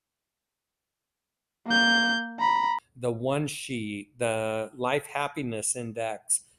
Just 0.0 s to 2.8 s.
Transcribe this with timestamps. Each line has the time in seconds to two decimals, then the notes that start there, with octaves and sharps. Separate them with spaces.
1.67 A#3 G6
2.39 A#5 B5